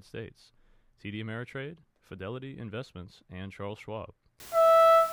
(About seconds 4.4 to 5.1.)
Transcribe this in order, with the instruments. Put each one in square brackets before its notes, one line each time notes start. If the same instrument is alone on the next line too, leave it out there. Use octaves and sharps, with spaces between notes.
[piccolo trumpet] E5